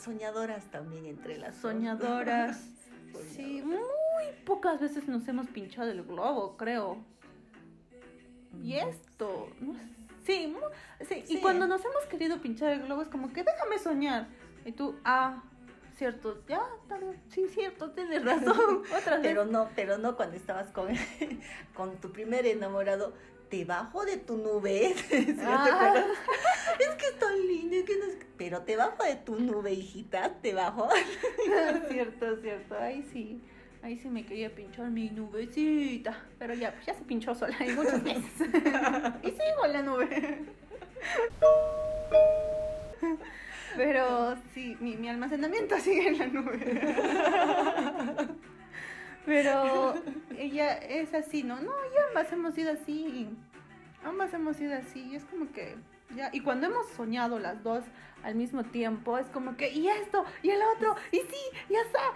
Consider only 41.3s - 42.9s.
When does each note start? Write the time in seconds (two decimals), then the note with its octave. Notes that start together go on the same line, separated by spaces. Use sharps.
41.42 A#4 D#5 A#5 C#6
42.12 A4 D#5 A5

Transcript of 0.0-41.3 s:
soñadoras también entre las dos. Soñadoras. Soñadoras. Sí, muy pocas veces nos hemos pinchado el globo, creo. Y esto, no sé, sí, mu- sí, y Sí. cuando nos hemos querido pinchar el globo es como que déjame soñar. Y tú, ah, cierto, ya, bien, sí, cierto, tienes razón. Otra vez. Pero no, pero no cuando estabas con, con tu primer enamorado. Debajo de tu nube. ¿sí no te Ah. Es que es tan lindo. es que no es- Pero debajo de tu nube, hijita, debajo. cierto, cierto, ahí sí. Ahí sí me quería pinchar mi nubecita. Pero ya, pues ya se pinchó sola y muchas veces. y sigo en la nube.